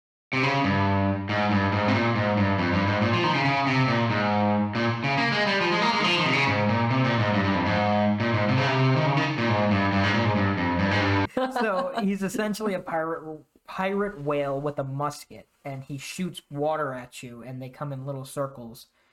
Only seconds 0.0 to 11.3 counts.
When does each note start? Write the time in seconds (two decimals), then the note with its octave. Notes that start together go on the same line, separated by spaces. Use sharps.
0.33 C3
0.43 C#3
0.64 G2
1.29 G#2
1.51 G2
1.72 G#2
1.88 C3
1.94 A#2
2.16 G#2
2.37 G2
2.58 F2
2.73 G2
2.87 G#2
3.02 A#2
3.13 F3
3.24 D#3
3.35 C#3
3.45 C#3
3.67 C3
3.88 A#2
4.10 G#2
4.75 A#2
5.04 C#3
5.17 A#3
5.32 G#3
5.47 G3
5.61 F3
5.72 G#3
5.82 A#3
5.93 G#3
6.00 D#3
6.04 F3
6.19 D#3
6.26 C3
6.33 C#3
6.47 G#2
6.69 A#2
6.91 C3
7.05 A#2
7.19 G#2
7.34 G2
7.44 G2
7.55 F2
7.66 G#2
8.20 A#2
8.34 G#2
8.49 C3
8.58 C#3
8.67 C3
8.96 D#3
9.06 C#3
9.17 D#3
9.38 A#2
9.49 G#2
9.71 G2
9.92 G2
10.03 G#2
10.14 A#2
10.25 G#2
10.36 G2
10.57 F2
10.79 G2
10.91 G#2
11.01 G2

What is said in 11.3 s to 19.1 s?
so he's essentially a pirate pirate whale with a musket, and he shoots water at you, and they come in little circles.